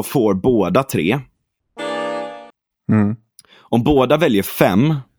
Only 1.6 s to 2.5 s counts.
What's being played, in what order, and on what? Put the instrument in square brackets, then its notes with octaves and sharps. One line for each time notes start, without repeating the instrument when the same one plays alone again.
[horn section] E3 A#3 D4 G#4 D5